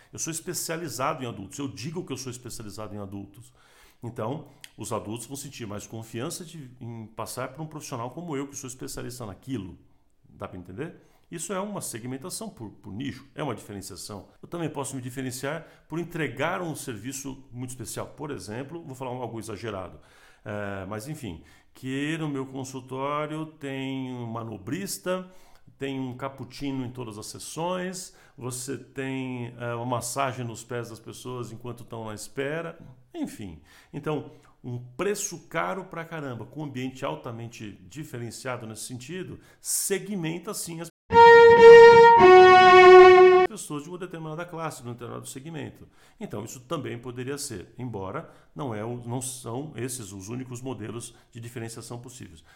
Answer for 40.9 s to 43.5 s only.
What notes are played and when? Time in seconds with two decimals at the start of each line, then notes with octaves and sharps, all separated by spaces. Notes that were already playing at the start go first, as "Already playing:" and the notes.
41.13 A#4
41.57 A#4
42.20 F#4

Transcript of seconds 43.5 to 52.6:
pessoas de uma determinada classe, de um determinado segmento. Então, isso também poderia ser, embora não, é, não são esses os únicos modelos de diferenciação possíveis.